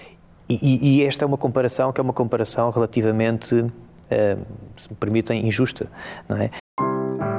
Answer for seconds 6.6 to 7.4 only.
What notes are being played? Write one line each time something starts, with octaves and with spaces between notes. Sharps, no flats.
C3 G3 E4 C6
A2 G3 E4